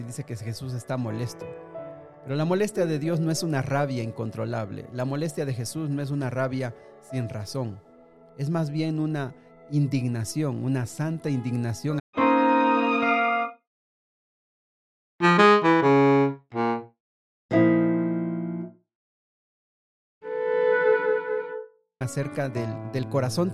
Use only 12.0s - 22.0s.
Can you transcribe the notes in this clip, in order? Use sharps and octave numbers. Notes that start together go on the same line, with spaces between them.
A#3 C4 C#4 D#4 C5 D#6
F5 D6 F6
F3
G#3
E3
C#3
A#2
A#2 F3 D#4 E4
A4 B4